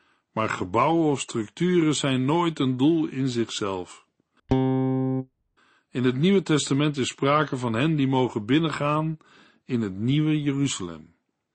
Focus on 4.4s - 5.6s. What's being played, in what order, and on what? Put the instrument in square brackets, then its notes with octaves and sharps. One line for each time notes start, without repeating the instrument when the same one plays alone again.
[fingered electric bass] C3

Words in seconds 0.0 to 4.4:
maar gebouwen of structuren zijn nooit een doel in zichzelf.